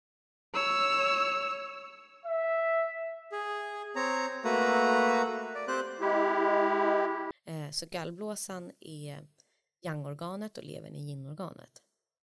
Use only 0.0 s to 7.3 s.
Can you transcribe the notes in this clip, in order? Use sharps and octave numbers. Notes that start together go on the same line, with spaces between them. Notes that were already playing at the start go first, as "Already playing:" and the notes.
C#5 E6
E5
G#4
C4 C#5 A#5
A3 A#3 F#4 B4 A#5
D5
C4 G4 C5 F#6
G#3 E4 G4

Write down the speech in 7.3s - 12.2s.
Så gallblåsan är yang-organet och levern är yin-organet.